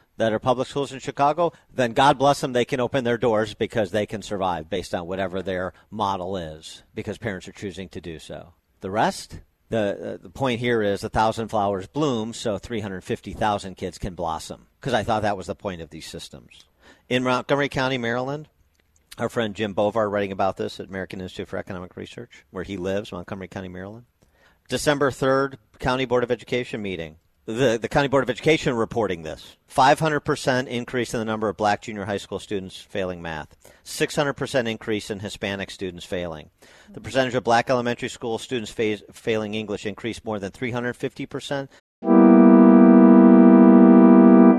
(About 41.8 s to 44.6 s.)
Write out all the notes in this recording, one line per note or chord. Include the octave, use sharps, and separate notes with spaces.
G3 A#3 B3 E4 G4